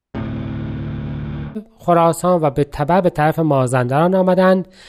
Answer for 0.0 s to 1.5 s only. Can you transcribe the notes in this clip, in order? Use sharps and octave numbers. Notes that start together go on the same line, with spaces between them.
D1 G1 A2 C3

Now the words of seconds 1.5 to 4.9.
خراسان و به تبع به طرف مازندران آمدند